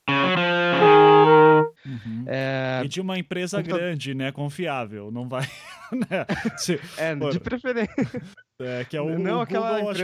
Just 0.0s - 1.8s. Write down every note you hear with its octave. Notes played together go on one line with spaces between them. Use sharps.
C#3
F#3
F3
C#3
D#3 G#4
A#4